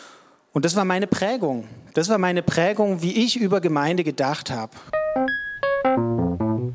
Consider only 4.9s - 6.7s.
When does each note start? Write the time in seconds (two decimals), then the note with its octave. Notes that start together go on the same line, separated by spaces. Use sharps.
4.93 D#5
5.16 C4
5.28 G#6
5.63 C#5
5.84 C4
5.97 A#2
6.18 F2
6.40 A2
6.58 B2